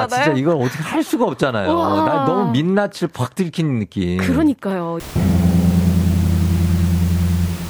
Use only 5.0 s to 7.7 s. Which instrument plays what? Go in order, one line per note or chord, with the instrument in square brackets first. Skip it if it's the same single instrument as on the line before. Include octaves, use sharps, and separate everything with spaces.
[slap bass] F2 E3 F3 G3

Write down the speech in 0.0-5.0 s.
아 진짜 이건 어떻게 할 수가 없잖아요. 우와. 나 너무 민낯을 확 들킨 느낌. 그러니까요.